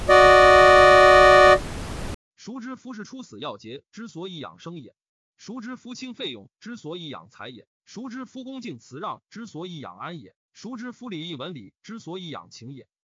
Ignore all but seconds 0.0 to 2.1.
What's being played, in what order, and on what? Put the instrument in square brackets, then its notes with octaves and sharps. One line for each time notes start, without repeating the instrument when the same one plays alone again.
[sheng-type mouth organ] F#4 D5 D#5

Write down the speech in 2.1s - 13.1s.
孰知夫是出死要节，之所以养生也；孰知夫轻费用，之所以养财也；孰知夫恭敬辞让，之所以养安也；孰知夫礼义文礼，之所以养情也。